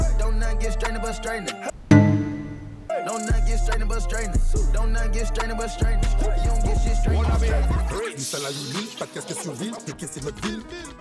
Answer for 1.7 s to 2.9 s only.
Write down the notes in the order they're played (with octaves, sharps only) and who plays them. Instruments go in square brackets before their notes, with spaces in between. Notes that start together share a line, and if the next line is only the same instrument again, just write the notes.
[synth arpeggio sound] G#2 D3 G#3 D4 B6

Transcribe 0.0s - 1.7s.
don't none get strained but straightening.